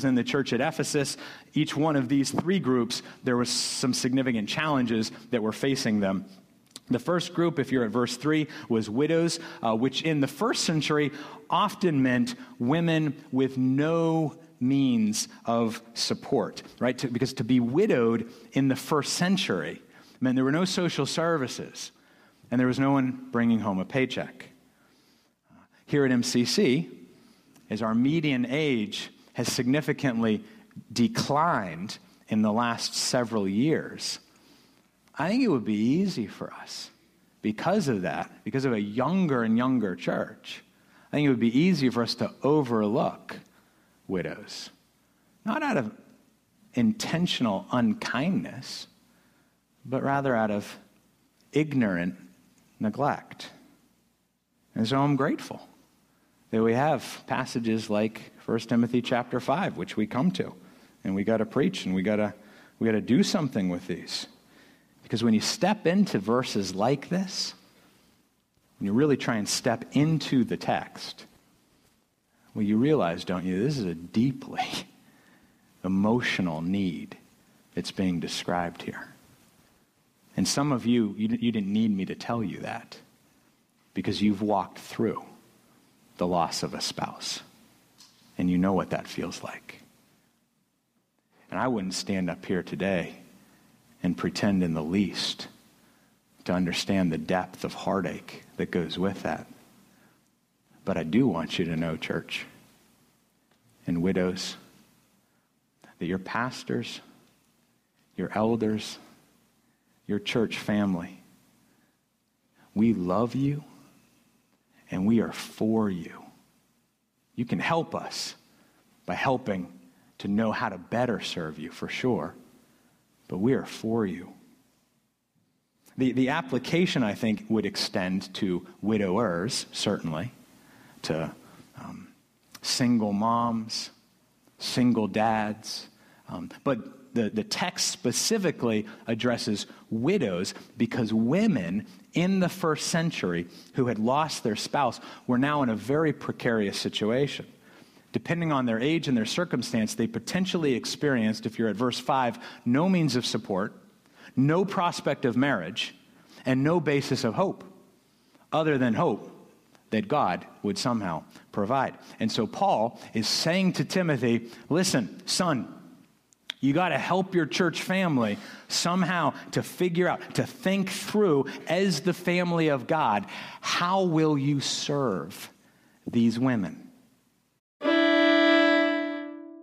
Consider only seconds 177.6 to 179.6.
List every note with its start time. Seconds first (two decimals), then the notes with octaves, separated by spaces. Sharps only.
177.82 D4 E4